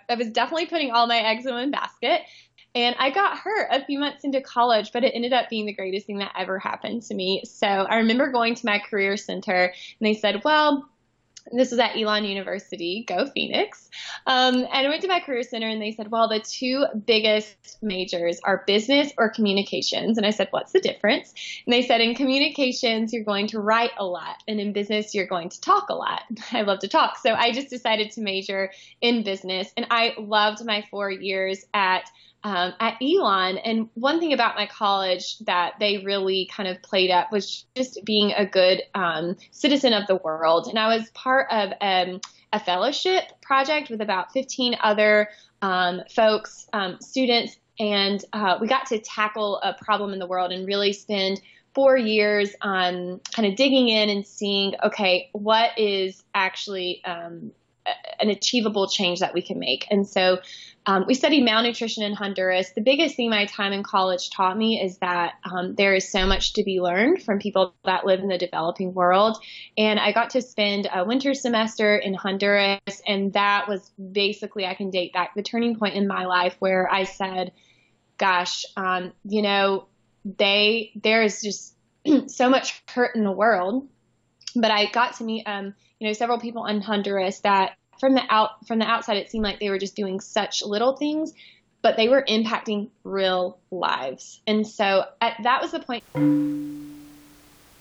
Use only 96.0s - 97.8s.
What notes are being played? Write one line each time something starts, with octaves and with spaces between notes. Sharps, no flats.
D3 D4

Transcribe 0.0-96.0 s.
I was definitely putting all my eggs in one basket. And I got hurt a few months into college, but it ended up being the greatest thing that ever happened to me. So I remember going to my career center and they said, well, this was at Elon University, go Phoenix. Um, and I went to my career center and they said, well, the two biggest majors are business or communications. And I said, what's the difference? And they said, in communications, you're going to write a lot. And in business, you're going to talk a lot. I love to talk. So I just decided to major in business. And I loved my four years at um, at Elon. And one thing about my college that they really kind of played up was just being a good um, citizen of the world. And I was part of um, a fellowship project with about 15 other um, folks, um, students, and uh, we got to tackle a problem in the world and really spend four years on kind of digging in and seeing, okay, what is actually um, an achievable change that we can make. And so um, we studied malnutrition in Honduras. The biggest thing my time in college taught me is that um, there is so much to be learned from people that live in the developing world. And I got to spend a winter semester in Honduras, and that was basically, I can date back the turning point in my life where I said, gosh, um, you know, they, there is just so much hurt in the world. But I got to meet, um, you know, several people in Honduras that from the out from the outside it seemed like they were just doing such little things but they were impacting real lives. And so at, that was the point